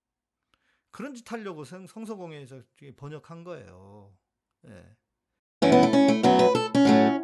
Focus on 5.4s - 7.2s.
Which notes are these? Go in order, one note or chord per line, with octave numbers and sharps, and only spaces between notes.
F#2 E3 A3 C#4
B3
A3
C#4
A3
F#2 F#3 A3 B3
B4
A4
C#4
A2 F#3 A3